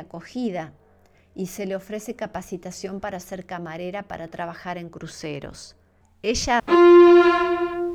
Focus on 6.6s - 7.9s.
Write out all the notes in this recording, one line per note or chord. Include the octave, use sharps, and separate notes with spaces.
F4